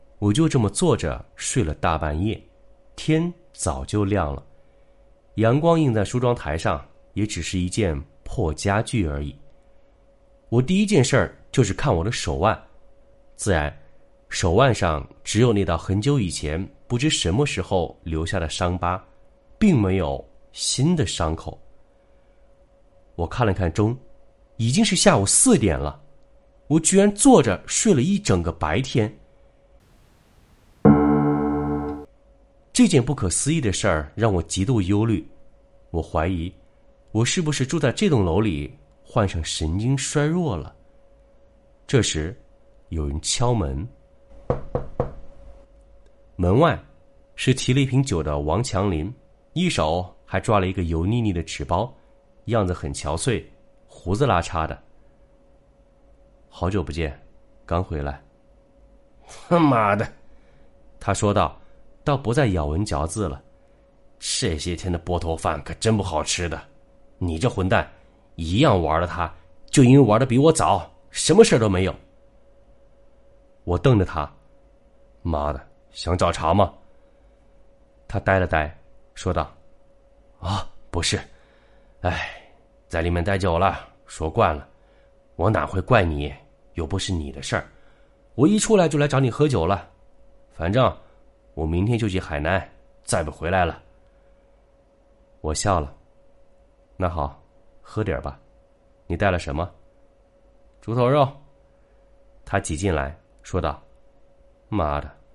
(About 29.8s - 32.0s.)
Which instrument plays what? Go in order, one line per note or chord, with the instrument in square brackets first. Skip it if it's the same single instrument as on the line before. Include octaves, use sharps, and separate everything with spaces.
[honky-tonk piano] D2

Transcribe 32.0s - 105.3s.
这件不可思议的事儿让我极度忧虑，我怀疑。我是不是住在这栋楼里患上神经衰弱了？这时，有人敲门。门外是提了一瓶酒的王强林，一手还抓了一个油腻腻的纸包，样子很憔悴，胡子拉碴的。好久不见，刚回来。他 妈的！他说道，倒不再咬文嚼字了。这些天的波头饭可真不好吃的。你这混蛋，一样玩了他，就因为玩的比我早，什么事都没有。我瞪着他，妈的，想找茬吗？他呆了呆，说道：“啊，不是，哎，在里面待久了，说惯了，我哪会怪你？又不是你的事儿，我一出来就来找你喝酒了。反正我明天就去海南，再不回来了。”我笑了。那好，喝点吧。你带了什么？猪头肉。他挤进来说道：“妈的，